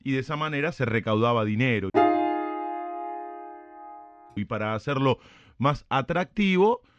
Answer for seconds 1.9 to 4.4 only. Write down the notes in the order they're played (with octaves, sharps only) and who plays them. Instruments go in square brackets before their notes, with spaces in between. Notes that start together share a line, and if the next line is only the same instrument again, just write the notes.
[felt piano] D#4 F4 G#4 F5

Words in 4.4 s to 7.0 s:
Y para hacerlo más atractivo